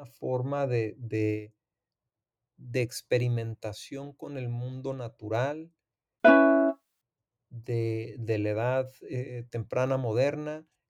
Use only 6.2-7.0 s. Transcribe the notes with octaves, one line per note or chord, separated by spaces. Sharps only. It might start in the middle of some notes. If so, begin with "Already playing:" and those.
C#4 E4 B4 E5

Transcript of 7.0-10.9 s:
de, la edad eh, temprana moderna